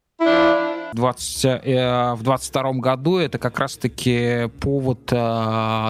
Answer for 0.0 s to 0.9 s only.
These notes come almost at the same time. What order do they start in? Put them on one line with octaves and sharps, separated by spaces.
E4 D4 F3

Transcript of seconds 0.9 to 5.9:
20, э, в 22 году. Это как раз-таки повод э,